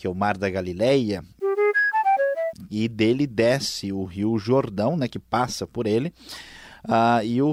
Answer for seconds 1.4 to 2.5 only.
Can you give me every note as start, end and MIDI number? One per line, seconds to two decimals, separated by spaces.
1.42 1.54 67
1.56 1.70 68
1.74 1.89 92
1.93 2.01 81
2.04 2.16 79
2.18 2.33 73
2.36 2.48 76